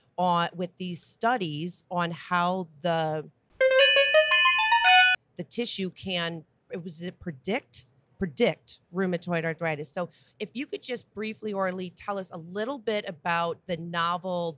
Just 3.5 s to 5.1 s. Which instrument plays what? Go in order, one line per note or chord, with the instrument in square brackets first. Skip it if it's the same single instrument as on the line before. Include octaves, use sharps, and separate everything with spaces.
[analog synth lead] C5
C5
[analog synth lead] C#5 [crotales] A6 D#7 F#7
[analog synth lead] C#5
D#5
[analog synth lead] C6 [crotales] A6 D#7 F#7
[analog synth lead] C6
A5
A#5
[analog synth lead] F#5 [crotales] F#6 A6 D#7 F#7